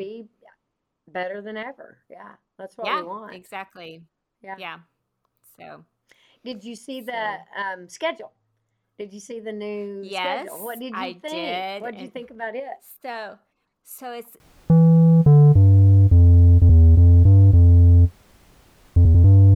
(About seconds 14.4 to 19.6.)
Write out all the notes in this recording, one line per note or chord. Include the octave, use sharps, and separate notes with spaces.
E3
D3
G2
F2
F2
E2
F2
G2
F2
F2
E2
F2
G2